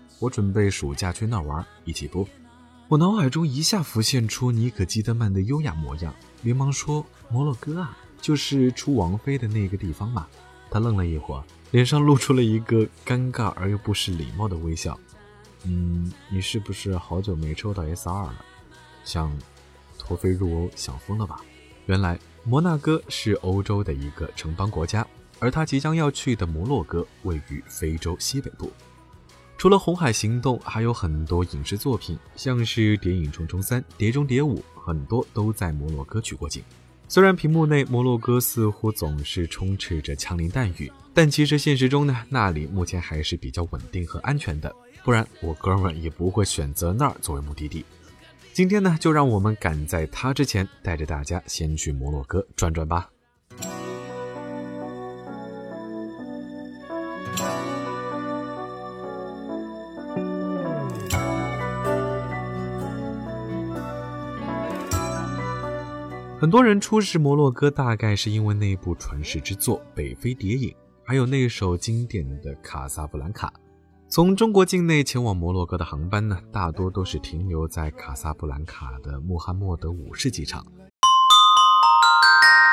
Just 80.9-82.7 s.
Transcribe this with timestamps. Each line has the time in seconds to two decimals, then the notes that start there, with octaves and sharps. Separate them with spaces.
81.03 C6
81.30 D#6
81.57 C6
81.83 A#5
82.03 F6
82.23 G6
82.42 G6 A#6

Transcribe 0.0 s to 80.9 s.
我准备暑假去那儿玩，一起不？”我脑海中一下浮现出尼可基德曼的优雅模样，连忙说：“摩洛哥啊，就是出王菲的那个地方嘛。”他愣了一会儿，脸上露出了一个尴尬而又不失礼貌的微笑。“嗯，你是不是好久没抽到 S 二了？想脱非入欧，想疯了吧？”原来摩纳哥是欧洲的一个城邦国家，而他即将要去的摩洛哥位于非洲西北部。除了《红海行动》，还有很多影视作品，像是《谍影重重三》《谍中谍五》，很多都在摩洛哥取过景。虽然屏幕内摩洛哥似乎总是充斥着枪林弹雨，但其实现实中呢，那里目前还是比较稳定和安全的。不然我哥们也不会选择那儿作为目的地。今天呢，就让我们赶在他之前，带着大家先去摩洛哥转转吧。很多人初识摩洛哥，大概是因为那部传世之作《北非谍影》，还有那首经典的《卡萨布兰卡》。从中国境内前往摩洛哥的航班呢，大多都是停留在卡萨布兰卡的穆罕默德五世机场。